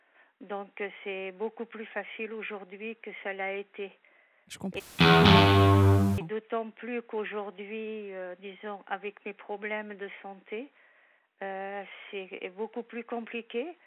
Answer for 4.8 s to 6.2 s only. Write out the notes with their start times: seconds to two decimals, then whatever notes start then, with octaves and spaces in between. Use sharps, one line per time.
5.00 E2
5.25 G2